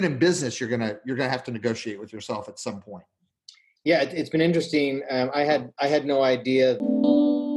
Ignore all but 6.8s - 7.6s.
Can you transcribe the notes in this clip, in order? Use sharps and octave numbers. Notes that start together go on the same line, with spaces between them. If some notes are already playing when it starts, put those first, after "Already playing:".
Already playing: A3 B3 C4 D4
B3 D4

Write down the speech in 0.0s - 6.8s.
in business, you're gonna you're gonna have to negotiate with yourself at some point. Yeah, it's been interesting. Um, I had I had no idea